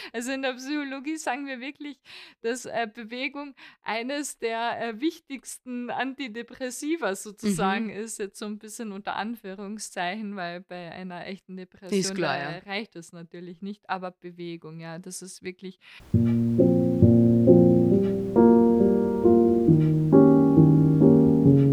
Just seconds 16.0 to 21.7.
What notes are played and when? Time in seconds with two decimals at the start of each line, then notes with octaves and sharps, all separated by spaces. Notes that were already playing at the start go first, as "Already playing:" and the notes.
16.14 A#2
16.58 F3 C4
17.02 A#2
17.47 F3 C4
17.91 G3
18.36 A#3 F4
18.80 G3
19.24 A#3 F4
19.68 D#3
20.12 A#3 C#4 G4
20.57 D#3
21.01 A#3 C#4 G4
21.45 C#3